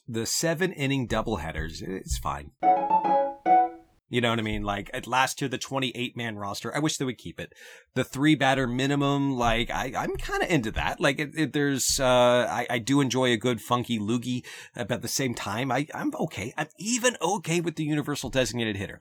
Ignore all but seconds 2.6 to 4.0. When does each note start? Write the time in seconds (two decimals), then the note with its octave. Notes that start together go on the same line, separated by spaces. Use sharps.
2.62 C#4 E4 A4 F#5
2.76 G#5
2.90 A5
3.04 C#4 E4 G#4 B4 G#5
3.45 E4 B4 F#5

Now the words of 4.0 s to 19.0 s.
You know what I mean? Like at last year, the 28 man roster, I wish they would keep it. The three batter minimum, like I, I'm kind of into that. Like it, it, there's, uh, I, I do enjoy a good funky loogie, but at the same time, I, I'm okay. I'm even okay with the universal designated hitter.